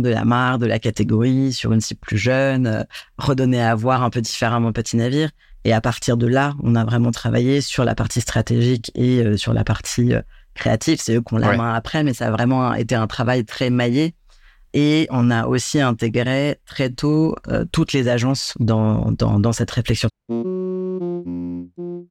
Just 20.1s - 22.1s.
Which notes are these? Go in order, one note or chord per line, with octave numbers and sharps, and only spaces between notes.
A#2
F#3
F3
F2
F3